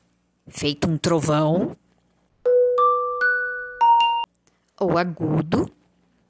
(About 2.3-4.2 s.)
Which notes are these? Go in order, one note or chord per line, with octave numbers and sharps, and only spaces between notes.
B4
D6
F#6
A#5
F7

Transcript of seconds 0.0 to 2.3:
feito um trovão,